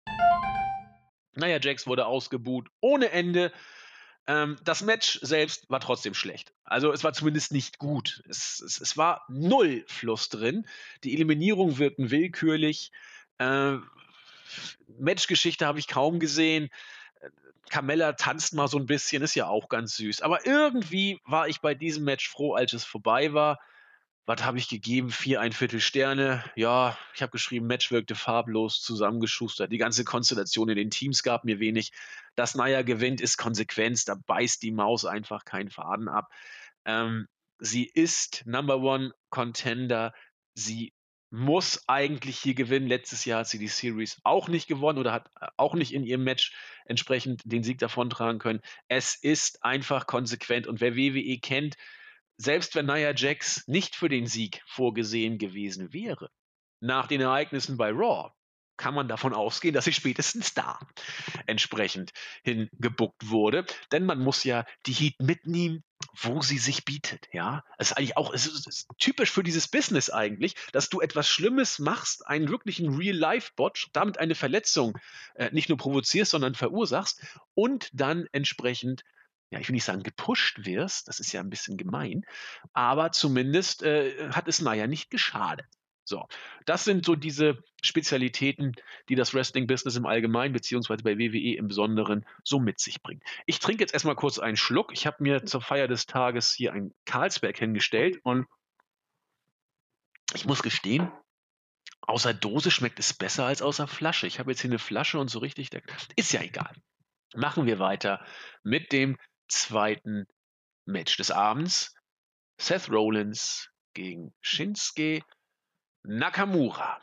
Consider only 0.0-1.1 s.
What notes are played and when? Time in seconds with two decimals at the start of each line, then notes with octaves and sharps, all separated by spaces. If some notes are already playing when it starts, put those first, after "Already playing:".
0.07 A5
0.19 F5
0.31 C6
0.43 G5
0.55 G5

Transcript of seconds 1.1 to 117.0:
Naja, Jax wurde ausgebuht ohne Ende. Ähm, das Match selbst war trotzdem schlecht. Also es war zumindest nicht gut. Es, es, es war null Fluss drin. Die Eliminierungen wirkten willkürlich. Äh, Matchgeschichte habe ich kaum gesehen. Carmella tanzt mal so ein bisschen, ist ja auch ganz süß. Aber irgendwie war ich bei diesem Match froh, als es vorbei war. Was habe ich gegeben? Vier, ein Viertel Sterne. Ja, ich habe geschrieben, Match wirkte farblos, zusammengeschustert. Die ganze Konstellation in den Teams gab mir wenig. Dass Naya gewinnt, ist Konsequenz. Da beißt die Maus einfach keinen Faden ab. Ähm, sie ist Number One Contender. Sie muss eigentlich hier gewinnen. Letztes Jahr hat sie die Series auch nicht gewonnen oder hat auch nicht in ihrem Match entsprechend den Sieg davontragen können. Es ist einfach konsequent und wer WWE kennt, selbst wenn Nia Jax nicht für den Sieg vorgesehen gewesen wäre, nach den Ereignissen bei Raw, kann man davon ausgehen, dass sie spätestens da entsprechend hingebuckt wurde. Denn man muss ja die Heat mitnehmen, wo sie sich bietet, ja. Es ist eigentlich auch, es ist, ist typisch für dieses Business eigentlich, dass du etwas Schlimmes machst, einen wirklichen Real-Life-Botch, damit eine Verletzung äh, nicht nur provozierst, sondern verursachst und dann entsprechend ja, ich will nicht sagen gepusht wirst, das ist ja ein bisschen gemein, aber zumindest äh, hat es Naya nicht geschadet. So, das sind so diese Spezialitäten, die das Wrestling-Business im Allgemeinen beziehungsweise bei WWE im Besonderen so mit sich bringt. Ich trinke jetzt erstmal kurz einen Schluck. Ich habe mir zur Feier des Tages hier ein Carlsberg hingestellt und ich muss gestehen, außer Dose schmeckt es besser als außer Flasche. Ich habe jetzt hier eine Flasche und so richtig, ist ja egal. Machen wir weiter mit dem zweiten Match des Abends. Seth Rollins gegen Shinsuke Nakamura.